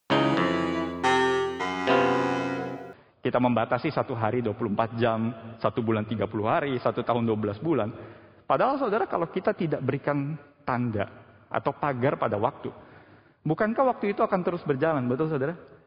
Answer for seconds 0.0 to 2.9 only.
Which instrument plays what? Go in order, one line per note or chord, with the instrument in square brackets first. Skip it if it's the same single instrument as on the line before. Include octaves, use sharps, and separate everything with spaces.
[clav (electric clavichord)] C#2 C#3 D#4 [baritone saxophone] E3
[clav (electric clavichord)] F2
[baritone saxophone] C3
F#2
[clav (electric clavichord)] C3 B3 F4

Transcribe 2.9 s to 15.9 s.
Kita membatasi satu hari 24 jam, satu bulan 30 hari, satu tahun 12 bulan. Padahal saudara kalau kita tidak berikan tanda atau pagar pada waktu, bukankah waktu itu akan terus berjalan, betul saudara?